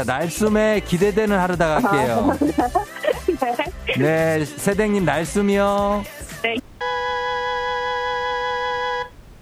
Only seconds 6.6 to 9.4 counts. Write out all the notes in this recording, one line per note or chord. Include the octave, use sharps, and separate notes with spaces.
B4 G#5